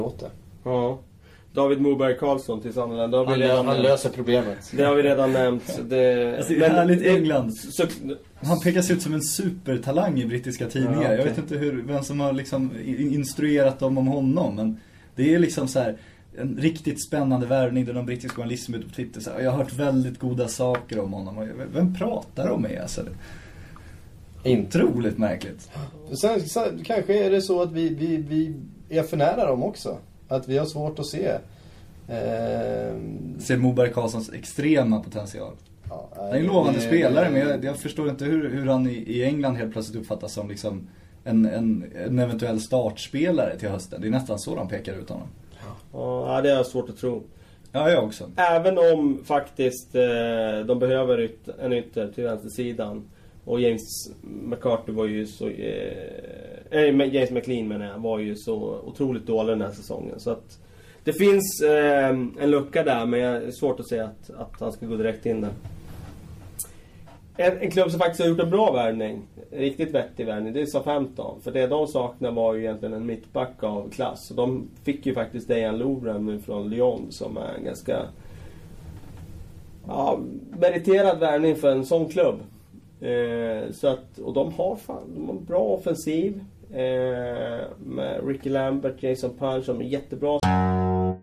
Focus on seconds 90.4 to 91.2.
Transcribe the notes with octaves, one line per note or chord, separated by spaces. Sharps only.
F#2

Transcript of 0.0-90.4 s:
åt det. Ja. David Moberg Karlsson till Sunderland. Det har vi Han, redan han löser problemet. Det har vi redan nämnt. Det, Alltså, det är härligt England. Så, Han pekas ut som en supertalang i brittiska tidningar. Ja, okej. Jag vet inte hur, vem som har liksom instruerat dem om honom. Men det är liksom så här en riktigt spännande värvning där de brittiska journalisterna ute på Twitter säger jag har hört väldigt goda saker om honom. Och Vem pratar de med alltså? Inte. Otroligt märkligt. Sen, sen kanske är det så att vi, vi, vi är för nära dem också. Att vi har svårt att se. Eh, Ser Moberg Karlssons extrema potential. Ja, Han är en lovande spelare men jag, jag förstår inte hur, hur han i, i England helt plötsligt uppfattas som liksom en, en, en eventuell startspelare till hösten. Det är nästan så de pekar ut honom. Ja, det är svårt att tro. Ja, jag också. Även om faktiskt eh, de behöver yt en ytter till vänstersidan. Och James McCarthy var ju så... Eh, eh, James McLean menar jag, var ju så otroligt dålig den här säsongen. Så att det finns eh, en lucka där men det är svårt att säga att, att han ska gå direkt in där. En, en klubb som faktiskt har gjort en bra värvning, riktigt vettig värvning, det är Sa-15. För det de saknar var ju egentligen en mittback av klass. Och de fick ju faktiskt Dejan Lovren nu från Lyon som är en ganska ja, meriterad värvning för en sån klubb. Eh, så att, och de har fan, de har en bra offensiv. Eh, med Ricky Lambert, Jason Punch, de är jättebra